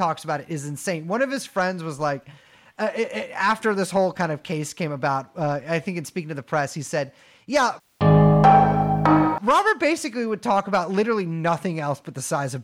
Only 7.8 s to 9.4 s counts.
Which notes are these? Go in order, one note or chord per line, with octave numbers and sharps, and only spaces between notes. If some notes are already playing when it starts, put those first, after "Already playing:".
G#1 G#3 D5
A3 G5
D#4